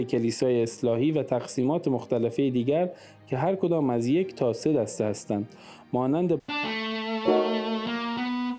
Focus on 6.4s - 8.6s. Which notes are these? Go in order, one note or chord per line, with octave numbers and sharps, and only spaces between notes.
D4
A3
D#4 F#4 A#4 C#5
A#3
B3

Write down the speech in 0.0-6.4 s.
کلیسای اصلاحی و تقسیمات مختلفه دیگر که هر کدام از یک تا سه دسته هستند. مانند